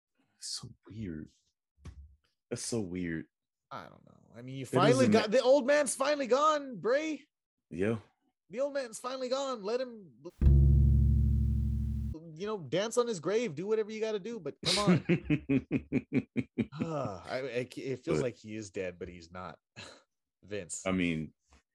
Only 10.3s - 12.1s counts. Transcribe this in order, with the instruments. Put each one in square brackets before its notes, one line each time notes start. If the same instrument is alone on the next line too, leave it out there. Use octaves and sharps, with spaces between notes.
[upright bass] C#2 A2